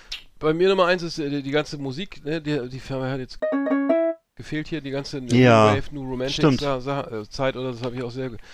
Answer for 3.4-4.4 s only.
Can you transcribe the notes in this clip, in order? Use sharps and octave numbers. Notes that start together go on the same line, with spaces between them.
D#5
C#4 C#5
D#5
C#4 C#5
E4 E5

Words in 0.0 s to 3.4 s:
Bei mir Nummer eins ist äh, die, die ganze Musik, ne, die, die hat jetzt